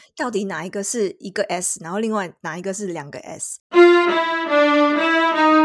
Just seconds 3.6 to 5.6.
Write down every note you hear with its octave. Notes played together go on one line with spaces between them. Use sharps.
F4
E4
D4
E4
D#4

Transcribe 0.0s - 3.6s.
到底哪一个是一个 s，然后另外哪一个是两个 s。